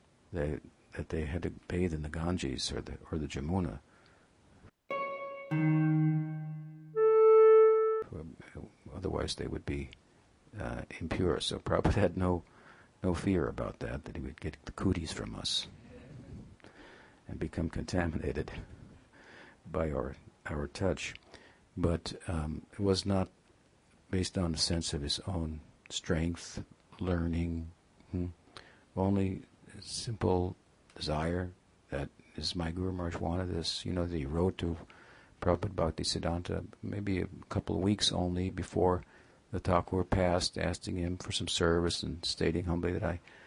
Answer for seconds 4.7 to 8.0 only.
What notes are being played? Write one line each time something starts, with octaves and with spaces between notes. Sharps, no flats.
C#5
D#3
A4